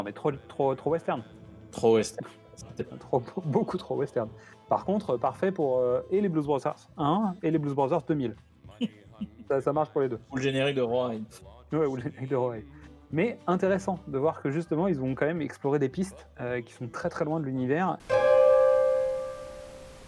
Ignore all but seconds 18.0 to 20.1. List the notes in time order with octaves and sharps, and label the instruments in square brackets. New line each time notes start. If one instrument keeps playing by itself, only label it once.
[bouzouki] C5 D5 G#5